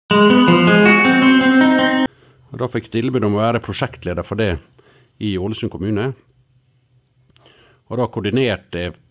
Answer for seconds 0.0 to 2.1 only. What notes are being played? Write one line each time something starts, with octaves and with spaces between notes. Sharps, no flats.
G#3
B3
F3
G#3
F#4
C4
C4
C4
D#4
C4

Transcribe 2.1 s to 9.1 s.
Og Da fikk jeg tilbud om å være prosjektleder for det i Ålesund kommune. Og da koordinerte